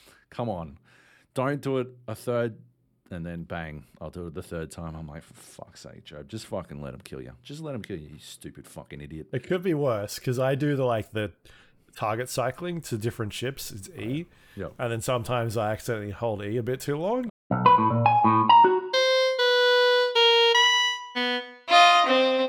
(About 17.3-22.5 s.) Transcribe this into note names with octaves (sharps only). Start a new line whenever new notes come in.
B1
B4
A2
A#2
G#5
A2
A#5
F#4
C5
B4
A#4
B5
B3
F4 D#5
C4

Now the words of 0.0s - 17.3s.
come on. Don't do it a third, and then bang, I'll do it the third time. I'm like, for fuck's sake, Joab, just fucking let him kill you. Just let him kill you, you stupid fucking idiot. It could be worse because I do the like the target cycling to different ships. It's E, Yep. and then sometimes I accidentally hold E a bit too long.